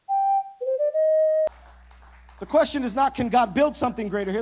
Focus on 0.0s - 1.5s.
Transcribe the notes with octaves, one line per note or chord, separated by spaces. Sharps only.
G5
B4
C5
D5
D#5